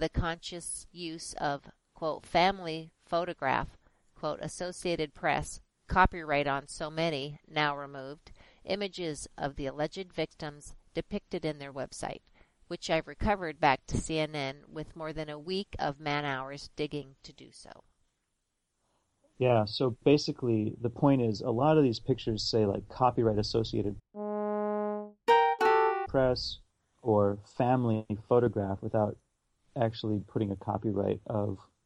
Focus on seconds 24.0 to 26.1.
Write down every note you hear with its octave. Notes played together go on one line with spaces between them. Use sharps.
G#3
A#4 G5
F#4 G4 A4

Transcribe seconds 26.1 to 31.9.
Press or family photograph without actually putting a copyright of